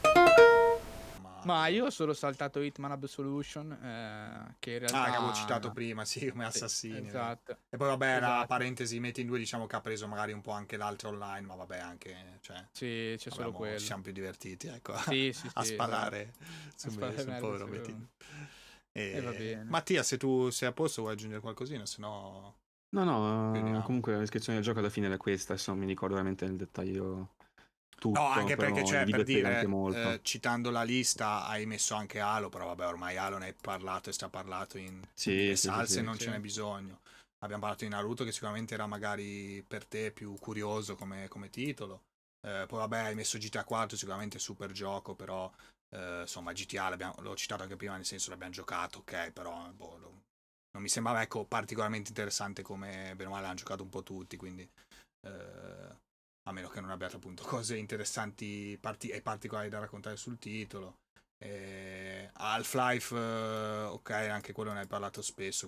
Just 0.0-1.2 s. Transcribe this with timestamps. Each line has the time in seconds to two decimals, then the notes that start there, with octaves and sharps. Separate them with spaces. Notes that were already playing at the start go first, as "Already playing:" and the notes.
0.04 D#5
0.15 F4
0.26 E5
0.38 A#4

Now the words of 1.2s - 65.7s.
Ma... ma io ho solo saltato Hitman Absolution. Eh, che in realtà. Ah, che avevo citato prima, sì, come assassini. esatto. E poi, vabbè, esatto. la parentesi metti in due, diciamo che ha preso magari un po' anche l'altro online, ma vabbè, anche. Cioè, sì, c'è solo quello. Ci siamo più divertiti, ecco. A sparare esatto. su, a sul povero Metin. E... E va bene. Mattia, se tu sei a posto vuoi aggiungere qualcosina, se no... No, no, Vediamo. comunque la descrizione del gioco alla fine era questa, adesso non mi ricordo veramente nel dettaglio tutto. No, anche perché c'è, per dire, eh, citando la lista hai messo anche Halo, però vabbè, ormai Halo ne hai parlato e sta parlato in, sì, in sì, salse, sì, non ce n'è bisogno. Abbiamo parlato di Naruto che sicuramente era magari per te più curioso come, come titolo. Eh, poi vabbè, hai messo GTA 4, sicuramente super gioco, però eh, insomma GTA l'ho citato anche prima, nel senso l'abbiamo giocato, ok, però boh, non mi sembrava ecco, particolarmente interessante come bene o male hanno giocato un po' tutti, quindi eh, a meno che non abbiate appunto cose interessanti parti- e particolari da raccontare sul titolo. Eh, Half-Life, eh, ok, anche quello ne hai parlato spesso.